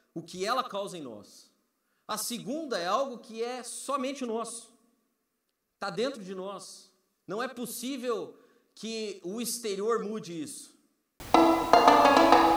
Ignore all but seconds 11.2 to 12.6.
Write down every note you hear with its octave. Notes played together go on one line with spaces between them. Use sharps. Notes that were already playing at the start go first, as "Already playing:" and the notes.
E4
F5
D4
C#4
E4
E3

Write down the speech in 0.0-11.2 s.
o que ela causa em nós. A segunda é algo que é somente nosso, está dentro de nós. Não é possível que o exterior mude isso.